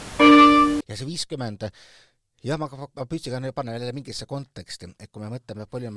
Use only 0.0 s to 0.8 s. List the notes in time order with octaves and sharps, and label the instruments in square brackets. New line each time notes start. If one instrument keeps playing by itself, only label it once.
[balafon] D4 A#4 [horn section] D5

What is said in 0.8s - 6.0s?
ja see viiskümmend 50 jah, ma, ma püüdsin ka panna jälle mingisse konteksti, et kui me mõtleme, palju on